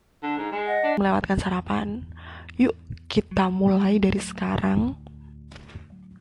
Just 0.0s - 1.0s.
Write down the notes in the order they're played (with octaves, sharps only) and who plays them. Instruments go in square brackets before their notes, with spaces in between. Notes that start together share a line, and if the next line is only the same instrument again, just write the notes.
[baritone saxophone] D3
G#2
G#3
[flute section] D#5 F#5
[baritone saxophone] D4